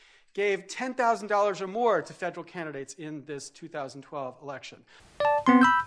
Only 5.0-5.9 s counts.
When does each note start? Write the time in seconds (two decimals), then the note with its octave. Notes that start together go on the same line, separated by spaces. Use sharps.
5.20 D5 A5
5.47 B3 C4 C6
5.61 B5 E6 G6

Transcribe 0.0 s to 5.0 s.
gave $10,000 or more to federal candidates in this 2012 election.